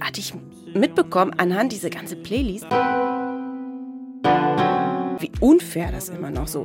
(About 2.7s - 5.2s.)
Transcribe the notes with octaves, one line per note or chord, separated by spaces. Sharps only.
B3 C4 B4
D3 F3 B3 D4
F#3 C4 C#4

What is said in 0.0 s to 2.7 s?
hatte ich mitbekommen anhand dieser ganzen Playlist,